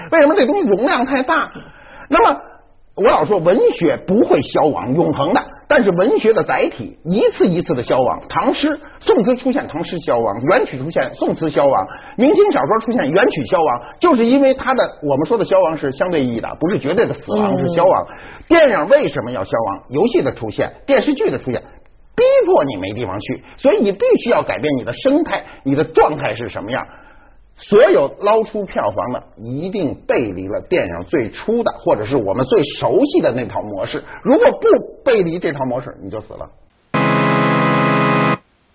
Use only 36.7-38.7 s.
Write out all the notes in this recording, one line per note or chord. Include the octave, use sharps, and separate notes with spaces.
C#3 E3 G#3 C4 B4 D#5